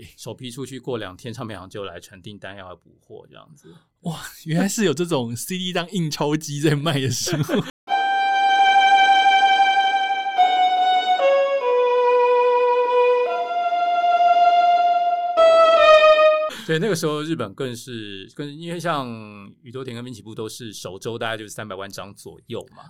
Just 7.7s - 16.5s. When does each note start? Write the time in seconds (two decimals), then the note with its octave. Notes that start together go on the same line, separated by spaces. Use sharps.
7.89 G5
10.38 F#5
10.80 F#5
11.21 C#5
11.63 B4
12.88 B4
13.29 F5
15.37 E5
15.79 D#5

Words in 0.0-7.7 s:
首批出去过两天，唱片行就来传订单要来补货这样子。哇，原来是有这种 CD 当印钞机在卖的时候，